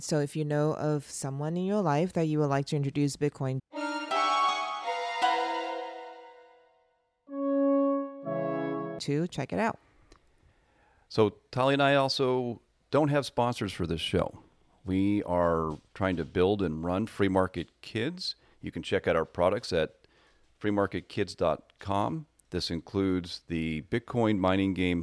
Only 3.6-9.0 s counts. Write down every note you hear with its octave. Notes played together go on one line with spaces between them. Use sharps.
D4 D#4 F6
G4 E5 F#5 G#5 C#6
D#6
B4 F5 A#5
E4 C5 F#5
C#4 C#5
C#3 E3 G#3 C#5 E5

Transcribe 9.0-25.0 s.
to, check it out. So, Tali and I also don't have sponsors for this show. We are trying to build and run free market kids. You can check out our products at freemarketkids.com. This includes the Bitcoin mining game